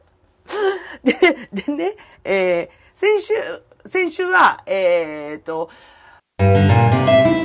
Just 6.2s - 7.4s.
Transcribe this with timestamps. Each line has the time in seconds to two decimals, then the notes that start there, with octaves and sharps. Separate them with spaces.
6.39 G2
6.55 D3
6.69 A#2
6.92 C3
7.07 E5
7.25 E4